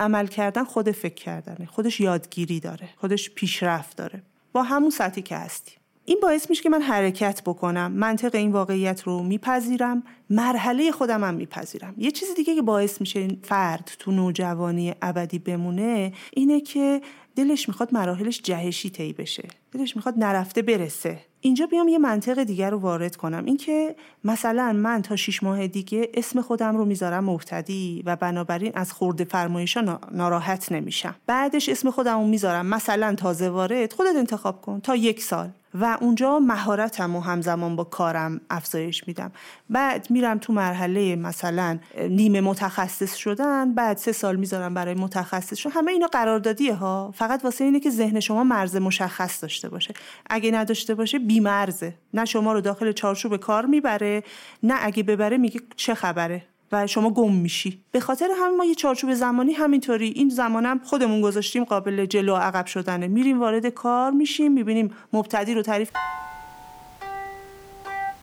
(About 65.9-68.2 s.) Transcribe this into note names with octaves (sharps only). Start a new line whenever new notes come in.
F#5 A5 A#5 C6
G4
G4 D6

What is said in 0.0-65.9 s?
عمل کردن خود فکر کردنه. خودش یادگیری داره. خودش پیشرفت داره. با همون سطحی که هستی. این باعث میشه که من حرکت بکنم. منطق این واقعیت رو میپذیرم. مرحله خودم هم میپذیرم. یه چیزی دیگه که باعث میشه فرد تو نوجوانی ابدی بمونه اینه که دلش می‌خواد مراحلش جهشی طی بشه. دلش می‌خواد نرفته برسه. اینجا بیام یه منطق دیگر رو وارد کنم. اینکه مثلا من تا شیش ماه دیگه اسم خودم رو می‌ذارم مبتدی و بنابراین از خورده فرمایشا ناراحت نمیشم. بعدش اسم خودم رو می‌ذارم. مثلا تازه وارد. خودت انتخاب کن تا یک سال. و اونجا مهارتم و همزمان با کارم افزایش میدم. بعد میرم تو مرحله مثلا نیمه متخصص شدن بعد سه سال می‌ذارم برای متخصص شدن. همه اینا قراردادیه ها. فقط واسه اینه که ذهن شما مرز مشخص داشته باشه. اگه نداشته باشه بیمرزه. نه شما رو داخل چارچوب کار می‌بره نه اگه ببره میگه چه خبره. شما گم میشی. به خاطر همین ما یه چارچوب زمانی همینطوری این زمانم خودمون گذاشتیم قابل جلو و عقب شدنه میریم وارد کار میشیم می‌بینیم مبتدی رو تعریف